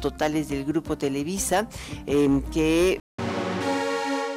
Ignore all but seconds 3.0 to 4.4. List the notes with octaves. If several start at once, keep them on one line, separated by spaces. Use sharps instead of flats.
G2 A#2 F#3
C#4 A#4